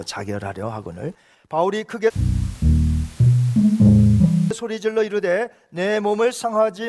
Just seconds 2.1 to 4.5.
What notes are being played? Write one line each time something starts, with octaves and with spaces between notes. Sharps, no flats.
F#1 B1
D#1 D#2
B2
G#3 A3
E2 A2 C#3 G#3
E3 G3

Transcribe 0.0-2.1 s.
자결하려 하거늘 바울이 크게